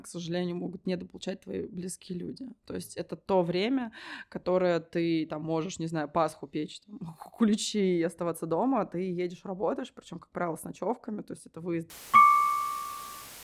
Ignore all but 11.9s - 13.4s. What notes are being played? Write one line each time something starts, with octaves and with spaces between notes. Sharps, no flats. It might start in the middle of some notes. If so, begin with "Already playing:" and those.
C#6 D6 C#7